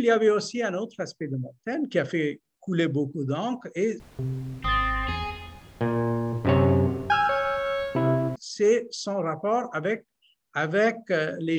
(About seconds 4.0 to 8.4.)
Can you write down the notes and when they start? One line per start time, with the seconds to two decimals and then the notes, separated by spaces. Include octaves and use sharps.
4.19 C3
4.64 G#1 C4 D#6 A6
5.08 E2 G#4
5.81 A#2
6.45 F#2 C3 C#5
7.10 G#5 E6 F6 G6
7.29 C#5
7.95 C3 E4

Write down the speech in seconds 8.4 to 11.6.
c'est son rapport avec, avec les